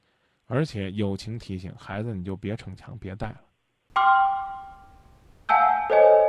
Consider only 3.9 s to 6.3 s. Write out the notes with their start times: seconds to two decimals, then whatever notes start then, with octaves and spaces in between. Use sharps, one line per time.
3.96 G5 C6 D6 F6
5.49 F5 F#5 G#5 A5 E6 G6
5.90 A4 C5 C#5 D#5 G#5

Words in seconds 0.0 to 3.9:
而且友情提醒孩子你就别逞强别带了，